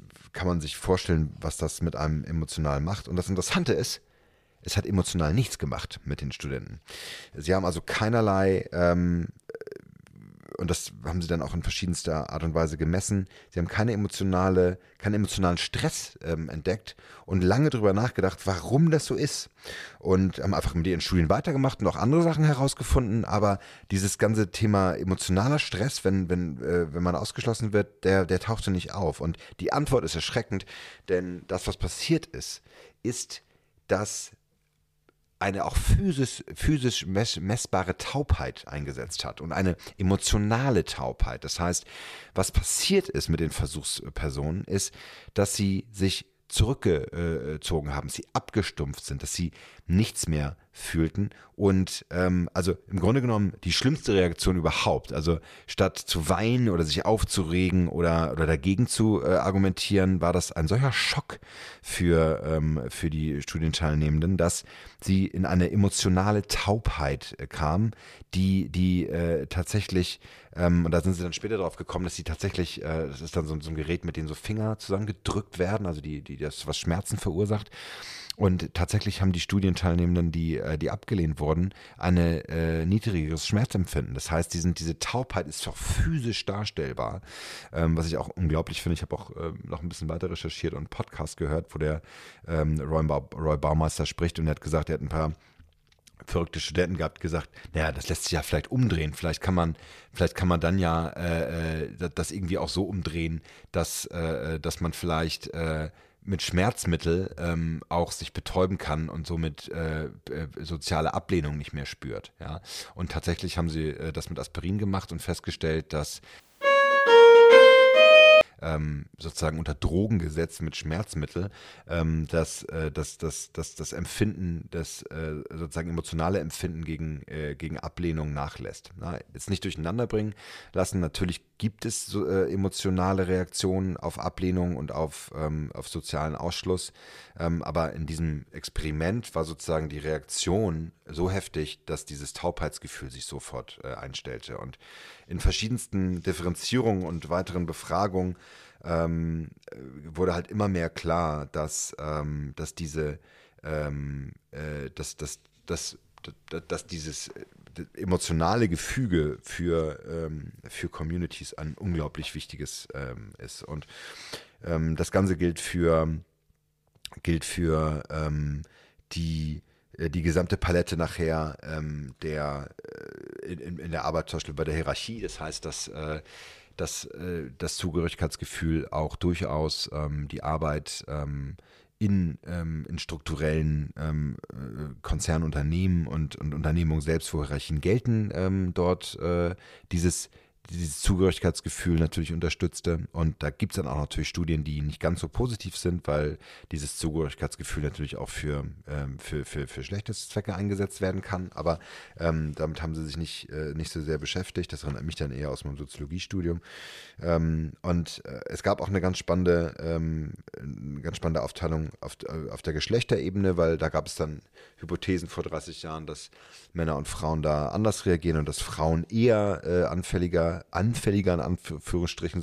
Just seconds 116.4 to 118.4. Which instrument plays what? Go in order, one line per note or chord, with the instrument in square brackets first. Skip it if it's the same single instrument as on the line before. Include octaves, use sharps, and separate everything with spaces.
[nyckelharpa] C#5
A#4
C5
D#5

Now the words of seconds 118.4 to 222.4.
ähm, sozusagen unter Drogengesetz mit Schmerzmittel ähm, dass äh, das, das, das, das Empfinden, das äh, sozusagen emotionale Empfinden gegen äh, gegen Ablehnung nachlässt. Na, jetzt nicht durcheinander bringen lassen. Natürlich gibt es äh, emotionale Reaktionen auf Ablehnung und auf, ähm, auf sozialen Ausschluss. Ähm, aber in diesem Experiment war sozusagen die Reaktion so heftig, dass dieses Taubheitsgefühl sich sofort äh, einstellte. Und in verschiedensten Differenzierungen und weiteren Befragungen ähm, wurde halt immer mehr klar, dass, ähm, dass diese, ähm, äh, dass, dass, dass dass dieses äh, emotionale Gefüge für, ähm, für Communities ein unglaublich wichtiges ähm, ist. Und ähm, das Ganze gilt für, gilt für die, äh, die gesamte Palette nachher ähm, der, äh, in, in der Arbeit zum Beispiel bei der Hierarchie. Das heißt, dass äh, dass äh, das Zugehörigkeitsgefühl auch durchaus ähm, die Arbeit ähm, in, ähm, in strukturellen ähm, äh, Konzernunternehmen und, und Unternehmungen selbst, Hierarchien gelten, ähm, dort äh, dieses dieses Zugehörigkeitsgefühl natürlich unterstützte. Und da gibt's dann auch natürlich Studien, die nicht ganz so positiv sind, weil dieses Zugehörigkeitsgefühl natürlich auch für, ähm, für, für, für schlechtes Zwecke eingesetzt werden kann. Aber ähm, damit haben sie sich nicht, äh, nicht so sehr beschäftigt. Das erinnert mich dann eher aus meinem Soziologiestudium. Ähm, und äh, es gab auch eine ganz spannende, ähm, ganz spannende Aufteilung auf, äh, auf der Geschlechterebene, weil da gab es dann Hypothesen vor 30 Jahren, dass Männer und Frauen da anders reagieren und dass Frauen eher äh, anfälliger anfälliger in Anführungsstrichen